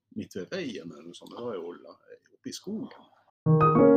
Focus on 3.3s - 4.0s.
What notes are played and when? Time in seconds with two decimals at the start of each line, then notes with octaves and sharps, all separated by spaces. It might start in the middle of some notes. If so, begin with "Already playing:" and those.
3.46 D#3
3.61 D#6
3.75 A#3 C#4 C#6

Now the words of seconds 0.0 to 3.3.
midt ved veien eller noe sånt. Det var jo oppe i skogen.